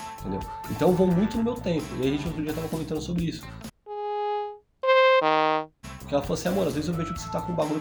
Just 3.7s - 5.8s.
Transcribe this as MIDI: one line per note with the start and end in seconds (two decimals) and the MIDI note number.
3.88 4.55 68
4.84 5.17 72
5.22 5.59 51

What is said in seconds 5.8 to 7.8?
Porque ela falou assim, amor, às vezes eu vejo que você tá com um bagulho